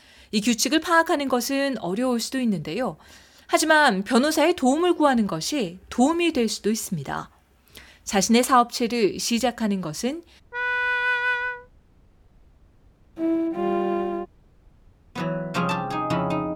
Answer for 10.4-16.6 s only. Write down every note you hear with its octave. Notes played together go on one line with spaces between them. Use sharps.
B4
E4
G3 F4
E3 F#3 B3
C3 F3 G3 C#4 F4 G#4
G4 A5
D#4 G#4
F2 C#3 D#4 E4 B5
D#4